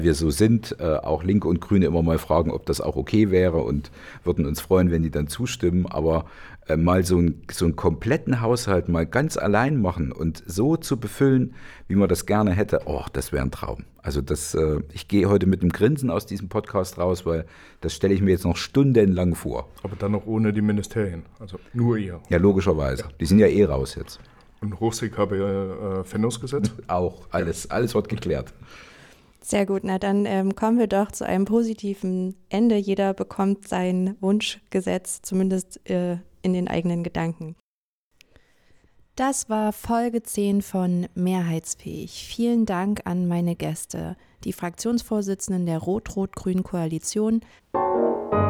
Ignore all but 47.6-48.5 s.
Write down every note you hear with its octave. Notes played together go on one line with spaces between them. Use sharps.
F#4 C#5 G5 A5 C6
A#3 E4 D5 D#5
G#4
G1 G#3 D#5 D#6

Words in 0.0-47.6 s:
wir so sind, äh, auch Linke und Grüne immer mal fragen, ob das auch okay wäre und würden uns freuen, wenn die dann zustimmen. Aber äh, mal so, ein, so einen kompletten Haushalt mal ganz allein machen und so zu befüllen, wie man das gerne hätte, oh, das wäre ein Traum. Also das, äh, ich gehe heute mit einem Grinsen aus diesem Podcast raus, weil das stelle ich mir jetzt noch stundenlang vor. Aber dann noch ohne die Ministerien, also nur ihr. Ja, logischerweise. Die sind ja eh raus jetzt. Und Hochseekabel äh, Fendungsgesetz? Auch, alles, alles wird geklärt. Sehr gut, na dann ähm, kommen wir doch zu einem positiven Ende. Jeder bekommt sein Wunschgesetz, zumindest äh, in den eigenen Gedanken. Das war Folge 10 von Mehrheitsfähig. Vielen Dank an meine Gäste, die Fraktionsvorsitzenden der Rot-Rot-Grünen Koalition,